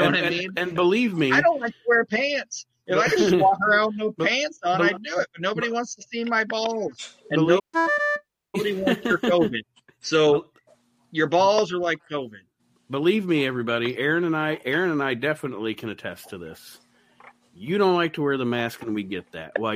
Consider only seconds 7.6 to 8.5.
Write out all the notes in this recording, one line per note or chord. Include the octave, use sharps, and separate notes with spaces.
E4
D5
D5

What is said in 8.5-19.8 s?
nobody wants your COVID. So your balls are like COVID. believe me, everybody. Aaron and I, Aaron and I definitely can attest to this. You don't like to wear the mask, and we get that. While